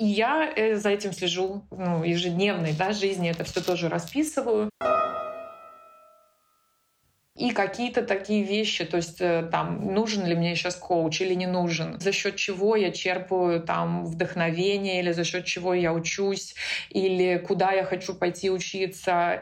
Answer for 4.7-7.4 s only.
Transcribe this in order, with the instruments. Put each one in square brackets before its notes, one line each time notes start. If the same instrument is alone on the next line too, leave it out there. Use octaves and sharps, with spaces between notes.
[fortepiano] D#5 E5